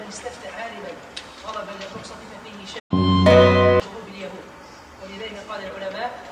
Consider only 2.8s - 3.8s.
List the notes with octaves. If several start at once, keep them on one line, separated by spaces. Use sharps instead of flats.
F#2 C6
F#3 B3 D#5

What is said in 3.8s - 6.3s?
شبه باليهود. ولذلك قال العلماء